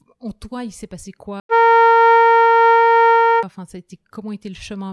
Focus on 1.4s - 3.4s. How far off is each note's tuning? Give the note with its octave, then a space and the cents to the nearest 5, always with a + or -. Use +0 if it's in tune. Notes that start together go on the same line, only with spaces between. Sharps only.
A#4 -20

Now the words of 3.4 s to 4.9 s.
Enfin, ça a été comment était le chemin?